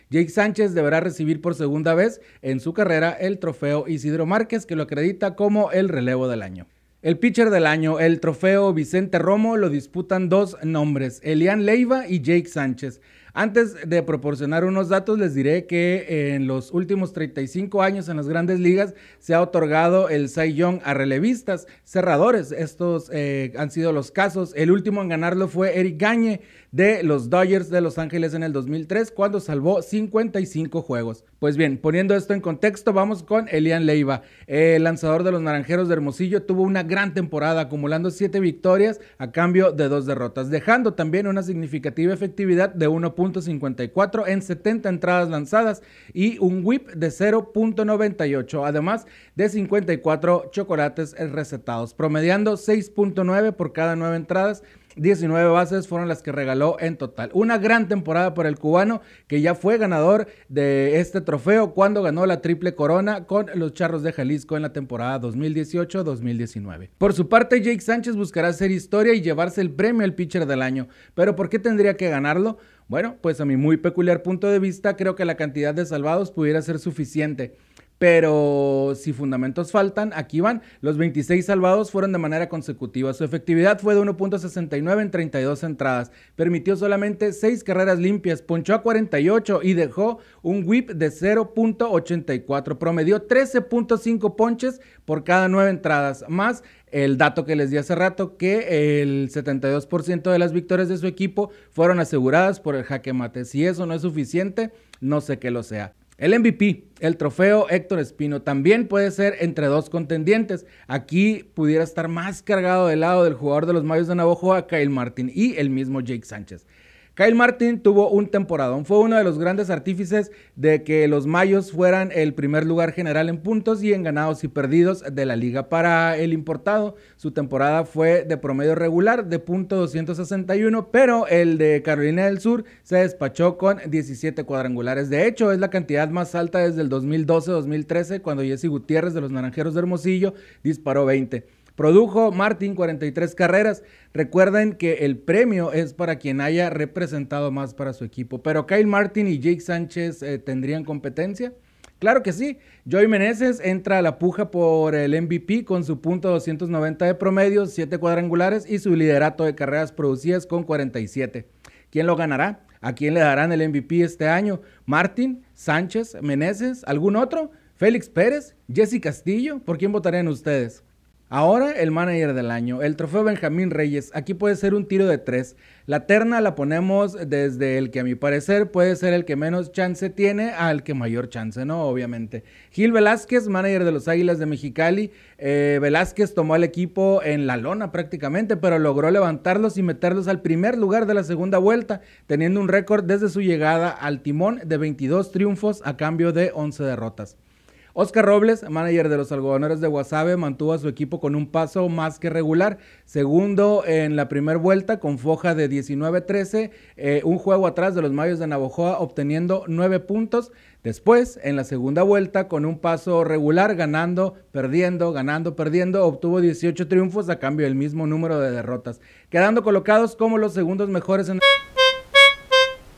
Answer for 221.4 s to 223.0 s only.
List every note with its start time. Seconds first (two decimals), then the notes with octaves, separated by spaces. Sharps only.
221.42 C#5
221.78 C5
222.15 C#5
222.52 C5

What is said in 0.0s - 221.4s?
Jake Sánchez deberá recibir por segunda vez en su carrera el trofeo Isidro Márquez, que lo acredita como el relevo del año. El pitcher del año, el trofeo Vicente Romo, lo disputan dos nombres, Elian Leiva y Jake Sánchez. Antes de proporcionar unos datos, les diré que en los últimos 35 años en las grandes ligas se ha otorgado el Cy Young a relevistas, cerradores. Estos eh, han sido los casos. El último en ganarlo fue Eric Gagne de los Dodgers de Los Ángeles en el 2003, cuando salvó 55 juegos. Pues bien, poniendo esto en contexto, vamos con Elian Leiva. El lanzador de los Naranjeros de Hermosillo tuvo una gran temporada, acumulando 7 victorias a cambio de 2 derrotas, dejando también una significativa efectividad de 1.54 en 70 entradas lanzadas y un whip de 0.98, además de 54 chocolates recetados, promediando 6.9 por cada 9 entradas 19 bases fueron las que regaló en total. Una gran temporada para el cubano que ya fue ganador de este trofeo cuando ganó la triple corona con los Charros de Jalisco en la temporada 2018-2019. Por su parte, Jake Sánchez buscará hacer historia y llevarse el premio al pitcher del año. Pero ¿por qué tendría que ganarlo? Bueno, pues a mi muy peculiar punto de vista creo que la cantidad de salvados pudiera ser suficiente. Pero si fundamentos faltan, aquí van. Los 26 salvados fueron de manera consecutiva. Su efectividad fue de 1.69 en 32 entradas. Permitió solamente 6 carreras limpias, ponchó a 48 y dejó un whip de 0.84. Promedió 13.5 ponches por cada 9 entradas, más el dato que les di hace rato, que el 72% de las victorias de su equipo fueron aseguradas por el jaque mate. Si eso no es suficiente, no sé qué lo sea. El MVP, el trofeo Héctor Espino, también puede ser entre dos contendientes. Aquí pudiera estar más cargado del lado del jugador de los Mayos de Navojoa, Kyle Martin, y el mismo Jake Sánchez. Kyle Martin tuvo un temporadón, fue uno de los grandes artífices de que los Mayos fueran el primer lugar general en puntos y en ganados y perdidos de la liga. Para el importado, su temporada fue de promedio regular de punto 261, pero el de Carolina del Sur se despachó con 17 cuadrangulares. De hecho, es la cantidad más alta desde el 2012-2013, cuando Jesse Gutiérrez de los Naranjeros de Hermosillo disparó 20. Produjo Martín 43 carreras. Recuerden que el premio es para quien haya representado más para su equipo. Pero Kyle Martin y Jake Sánchez eh, tendrían competencia. Claro que sí. Joey Meneses entra a la puja por el MVP con su punto 290 de promedio, 7 cuadrangulares y su liderato de carreras producidas con 47. ¿Quién lo ganará? ¿A quién le darán el MVP este año? ¿Martin? ¿Sánchez? ¿Meneses? ¿Algún otro? ¿Félix Pérez? ¿Jesse Castillo? ¿Por quién votarían ustedes? Ahora el manager del año, el trofeo Benjamín Reyes. Aquí puede ser un tiro de tres. La terna la ponemos desde el que a mi parecer puede ser el que menos chance tiene al que mayor chance, ¿no? Obviamente. Gil Velázquez, manager de los Águilas de Mexicali. Eh, Velázquez tomó al equipo en la lona prácticamente, pero logró levantarlos y meterlos al primer lugar de la segunda vuelta, teniendo un récord desde su llegada al timón de 22 triunfos a cambio de 11 derrotas. Oscar Robles, manager de los algodoneros de Guasave, mantuvo a su equipo con un paso más que regular. Segundo en la primera vuelta con foja de 19-13, eh, un juego atrás de los Mayos de Navojoa, obteniendo nueve puntos. Después, en la segunda vuelta, con un paso regular, ganando, perdiendo, ganando, perdiendo, obtuvo 18 triunfos a cambio del mismo número de derrotas, quedando colocados como los segundos mejores en